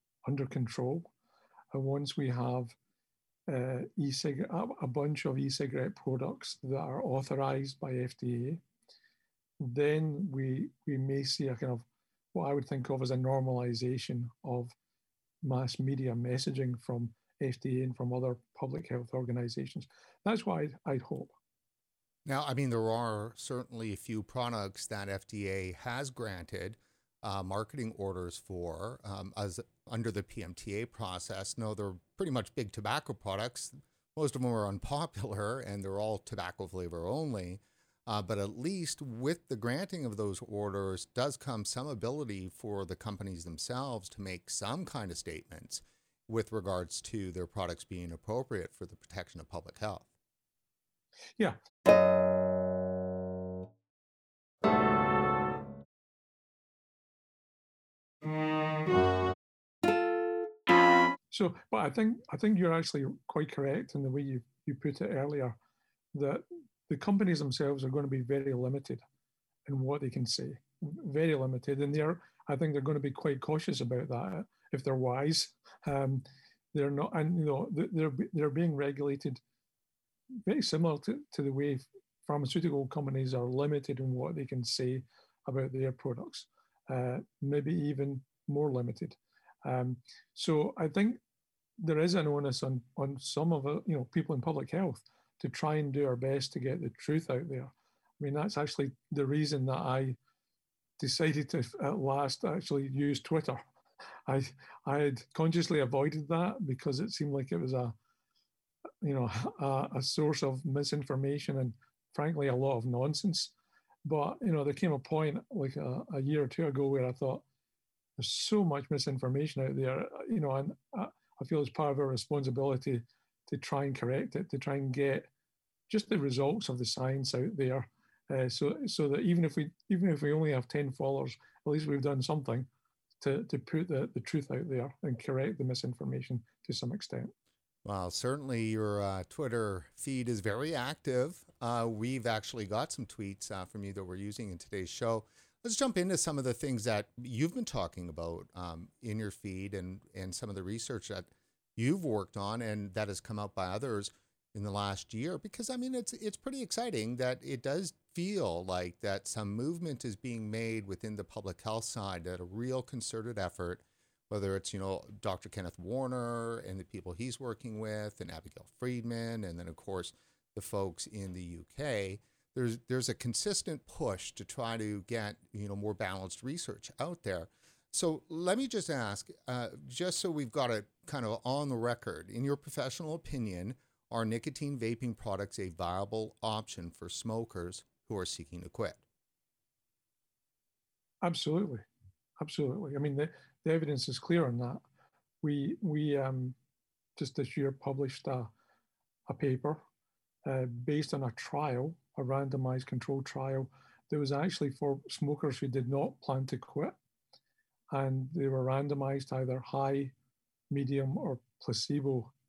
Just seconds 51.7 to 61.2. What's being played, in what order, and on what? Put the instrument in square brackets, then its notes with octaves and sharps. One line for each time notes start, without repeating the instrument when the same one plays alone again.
[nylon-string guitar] F#2 D#5
[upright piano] E1 G#2 G3 [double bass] C#2 [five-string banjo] A3 [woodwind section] F#4 A4
[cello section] D#3
[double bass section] F#2 [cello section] F#4
[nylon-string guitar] F4 A4
[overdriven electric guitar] F2 [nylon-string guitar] C#4 [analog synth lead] F4 [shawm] B5